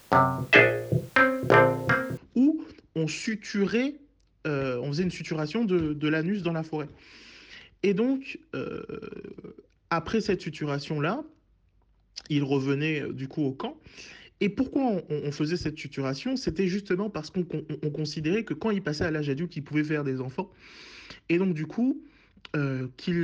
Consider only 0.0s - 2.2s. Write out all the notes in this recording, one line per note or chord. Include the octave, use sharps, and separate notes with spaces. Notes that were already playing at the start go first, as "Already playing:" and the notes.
F#2 C3
A#1 D4 D#4 G#4 D#5 E5
C4 C#4
A#1 D3 C4
A#3 C4